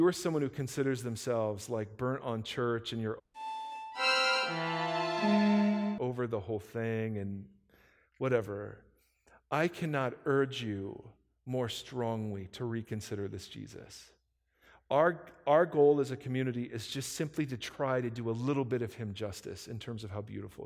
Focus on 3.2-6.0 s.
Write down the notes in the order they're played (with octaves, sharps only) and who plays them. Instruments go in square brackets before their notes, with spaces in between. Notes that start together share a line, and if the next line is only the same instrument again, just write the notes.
[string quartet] A5
[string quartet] C5 G5 [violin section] B5 E6 F6
[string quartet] E3 [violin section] F4 E5 A5
[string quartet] G#3